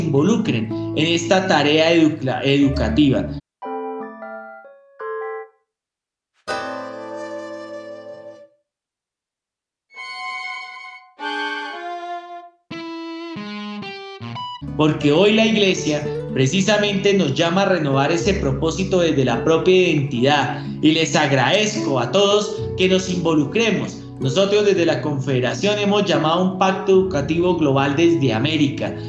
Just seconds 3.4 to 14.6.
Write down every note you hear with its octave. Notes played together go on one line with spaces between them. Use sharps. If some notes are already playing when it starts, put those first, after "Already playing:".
C4 A4 C5 D5 G5 B5
A3 D6 A6
E5 G5 F6
C#5
A4 C5 C6 D6 F#6 G#6
G5 B6
A2 C4 G4 B4 C5 D5 D#5
F#5 C6 C#7
D4 G#4 G#5 C#6 F#6 G6
F4
E4
G#3
G4
A#2
B5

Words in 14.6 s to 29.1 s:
Porque hoy la iglesia precisamente nos llama a renovar ese propósito desde la propia identidad y les agradezco a todos que nos involucremos. Nosotros desde la Confederación hemos llamado un pacto educativo global desde América,